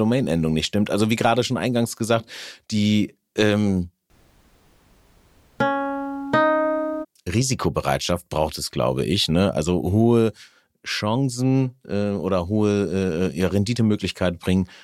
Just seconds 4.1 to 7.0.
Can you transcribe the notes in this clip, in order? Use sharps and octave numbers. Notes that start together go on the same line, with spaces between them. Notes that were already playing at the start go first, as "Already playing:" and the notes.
C#4
D#4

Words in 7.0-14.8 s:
Risikobereitschaft braucht es, glaube ich. Ne? Also hohe Chancen äh, oder hohe äh, ja, Renditemöglichkeit bringen